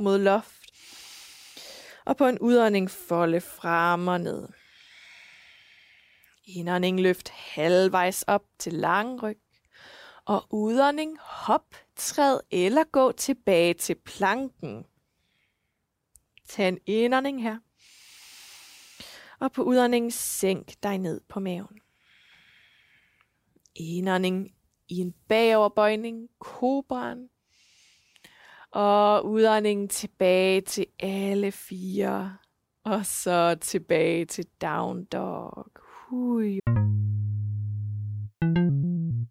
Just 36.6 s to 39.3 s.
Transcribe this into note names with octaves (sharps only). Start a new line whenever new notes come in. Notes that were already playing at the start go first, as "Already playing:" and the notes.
A#2
G#2
E3
F3
C#3
F3
E3
A#2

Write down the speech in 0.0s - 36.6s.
mod loft. Og på en udånding folde frem og ned. Indånding løft halvvejs op til lang ryg. Og udånding hop, træd eller gå tilbage til planken. Tag en indånding her. Og på udånding sænk dig ned på maven. Indånding i en bagoverbøjning, kobraen. Og udåndingen tilbage til alle fire. Og så tilbage til down dog. Hui,